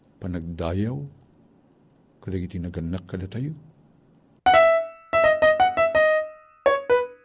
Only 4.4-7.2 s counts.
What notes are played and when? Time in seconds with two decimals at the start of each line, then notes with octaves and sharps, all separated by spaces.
4.46 F#5
4.54 E5
5.13 E5
5.24 D#5
5.42 D#5
5.60 F#5
5.77 E5
5.95 D#5
6.66 C#5
6.90 B4